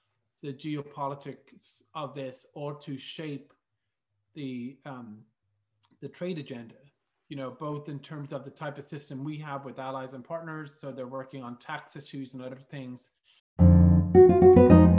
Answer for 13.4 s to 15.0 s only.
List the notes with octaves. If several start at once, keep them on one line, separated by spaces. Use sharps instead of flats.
F2 D3 G#3 D#4
F#4
F4
F#4
B3 B4
F2 F3 G#3 D#4 D#5